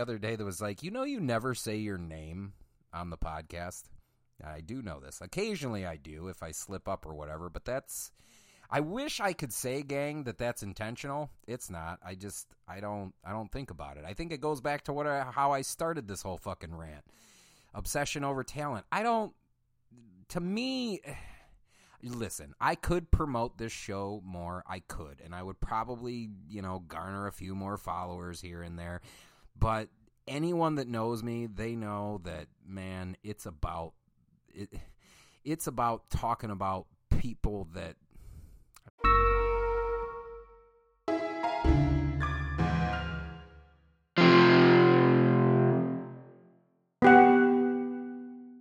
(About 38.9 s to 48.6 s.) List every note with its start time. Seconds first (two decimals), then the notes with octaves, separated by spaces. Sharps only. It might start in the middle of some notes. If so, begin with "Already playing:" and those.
39.04 F#1 A#4 C#6 E6 A#6
41.08 E4 G#4 E5
41.43 F5 G#5 A#5
41.64 D2 C#3 D4 E4
42.20 D6 G#6 A6
42.58 E2 G#2 E3
42.93 F6 F7
44.18 C3 F3
47.02 B3 G4 F#5